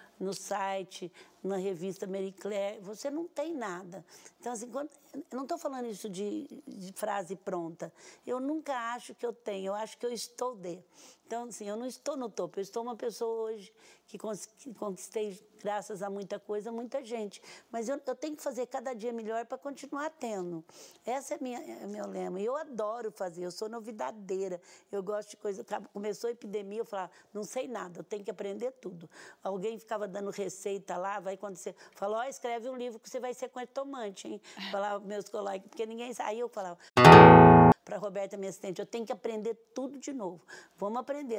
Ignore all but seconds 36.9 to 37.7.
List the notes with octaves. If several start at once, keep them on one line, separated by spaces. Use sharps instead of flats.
B2
E2
A2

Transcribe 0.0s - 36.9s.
no site, na revista Marie Claire, você não tem nada. Então, assim, quando, eu não estou falando isso de, de, frase pronta. Eu nunca acho que eu tenho, eu acho que eu estou de. Então, assim, eu não estou no topo, eu estou uma pessoa hoje que, conquistei, graças a muita coisa, muita gente. Mas eu, eu tenho que fazer cada dia melhor para continuar tendo. Esse é, minha, é meu lema. E eu adoro fazer, eu sou novidadeira, eu gosto de coisa. Começou a epidemia, eu falava, não sei nada, eu tenho que aprender tudo. Alguém ficava dando receita lá, vai quando você falou, oh, escreve um livro que você vai ser com tomate, hein? Falava meus colegas, porque ninguém Aí eu falava